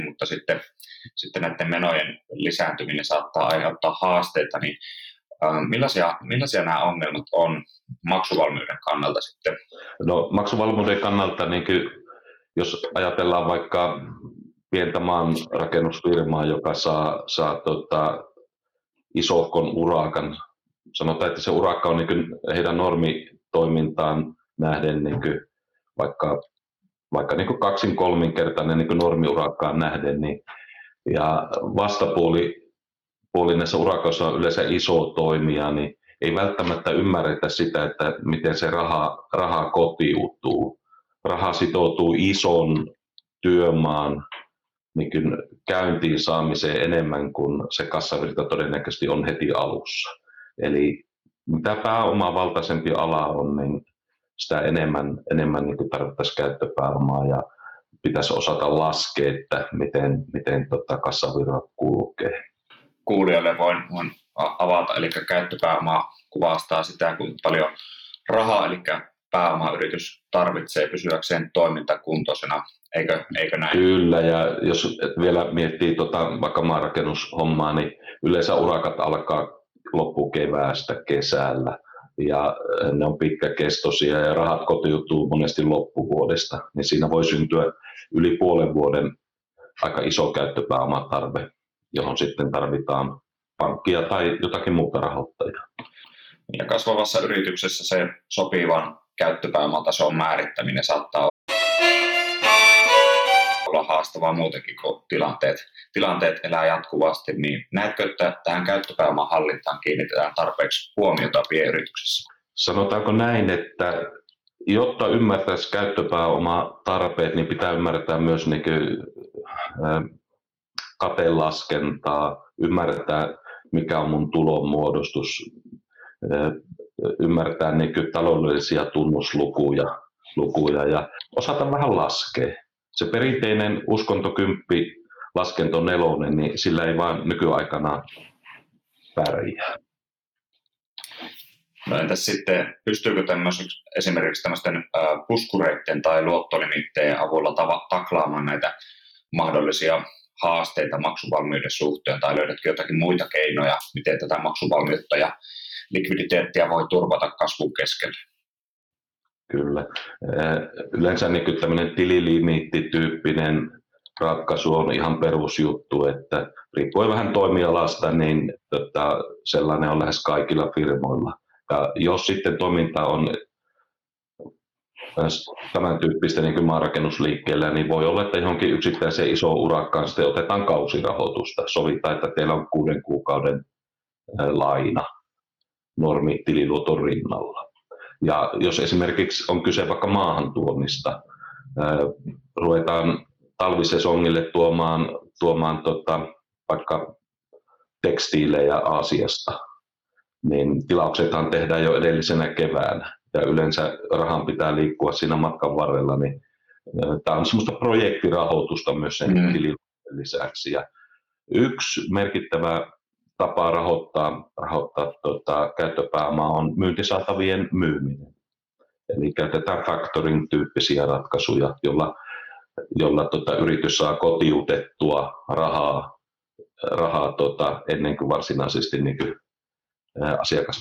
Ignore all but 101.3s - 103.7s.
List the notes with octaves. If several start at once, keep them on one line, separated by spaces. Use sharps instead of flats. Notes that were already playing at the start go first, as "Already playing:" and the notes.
E5
F4 D5
F5
A3 D6
B4 C#5
G5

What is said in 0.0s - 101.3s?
mutta sitten, sitten näiden menojen lisääntyminen saattaa aiheuttaa haasteita, niin Ähm, millaisia, millaisia nämä ongelmat on maksuvalmiuden kannalta sitten? No maksuvalmiuden kannalta, niin kuin, jos ajatellaan vaikka pientä maanrakennusfirmaa, joka saa, saa tota, isohkon urakan, sanotaan, että se urakka on niin heidän normitoimintaan nähden niin kuin, vaikka, vaikka niin kaksin kolminkertainen niin normiurakkaan nähden, niin, ja vastapuoli puoli näissä urakoissa on yleensä iso toimija, niin ei välttämättä ymmärretä sitä, että miten se raha, raha kotiutuu. Raha sitoutuu ison työmaan niin käyntiin saamiseen enemmän kuin se kassavirta todennäköisesti on heti alussa. Eli mitä pääomavaltaisempi ala on, niin sitä enemmän, enemmän niin tarvittaisiin käyttöpääomaa ja pitäisi osata laskea, että miten, miten tota kassavirrat kulkee kuulijoille voin, voin avata, eli käyttöpääoma kuvastaa sitä, kuinka paljon rahaa, eli pääomayritys tarvitsee pysyäkseen toimintakuntoisena eikö, eikö näin? Kyllä, ja jos vielä miettii tota, vaikka maanrakennushommaa, niin yleensä urakat alkaa loppukeväästä kesällä ja ne on pitkäkestoisia ja rahat kotiutuu monesti loppuvuodesta, niin siinä voi syntyä yli puolen vuoden aika iso käyttöpääomatarve, johon sitten tarvitaan pankkia tai jotakin muuta rahoittajaa. Ja kasvavassa yrityksessä se sopivan käyttöpääomatason määrittäminen saattaa